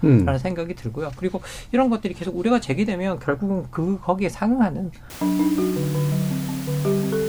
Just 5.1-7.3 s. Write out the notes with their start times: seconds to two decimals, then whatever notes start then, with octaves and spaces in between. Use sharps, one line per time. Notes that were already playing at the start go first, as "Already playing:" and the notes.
5.21 F#3 D4
5.39 D4 D#4
5.58 F#3 F#4
5.76 D3
5.94 D3
6.12 F#3
6.31 C4
6.49 C4
6.67 D3
6.85 G3 G4
7.03 C4
7.12 A4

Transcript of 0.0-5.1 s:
음. 생각이 들고요. 그리고 이런 것들이 계속 우려가 제기되면 결국은 그 거기에 상응하는